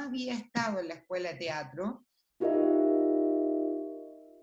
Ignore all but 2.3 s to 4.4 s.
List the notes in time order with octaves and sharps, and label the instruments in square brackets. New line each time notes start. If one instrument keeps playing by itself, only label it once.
[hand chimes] D#4 F4 G4 A#4 D#5 E5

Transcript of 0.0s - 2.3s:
había estado en la escuela de teatro